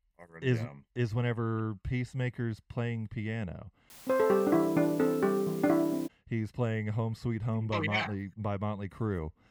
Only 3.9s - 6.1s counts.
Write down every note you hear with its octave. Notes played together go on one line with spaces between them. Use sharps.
C4 C5
A4
G3 G4
D4
E3 E4
E3 D4
C4 A4
G3 G4
E3
D4
E3 E4
C4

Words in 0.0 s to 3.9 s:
Already is am. is whenever Peacemaker's playing piano.